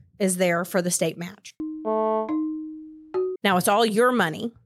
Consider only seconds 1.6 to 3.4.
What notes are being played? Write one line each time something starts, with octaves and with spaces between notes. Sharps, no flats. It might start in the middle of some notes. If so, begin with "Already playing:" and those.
Already playing: D#4
A3
D#4
F#4